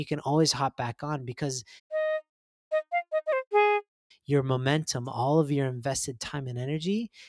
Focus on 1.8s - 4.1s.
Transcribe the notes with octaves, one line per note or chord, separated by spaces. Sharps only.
D#5
D#5
F5
D#5
D#5
C5
G#4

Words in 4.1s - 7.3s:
your momentum, all of your invested time and energy